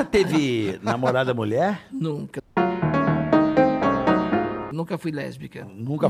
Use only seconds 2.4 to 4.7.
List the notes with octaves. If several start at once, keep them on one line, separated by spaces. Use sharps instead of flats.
F#3 F4
D#2
C#4
D#2
D#3 D#4
D#3 C4
C2 C#4
F#3 D#4
G#2 F4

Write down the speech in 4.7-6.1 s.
nunca fui lésbica. Nunca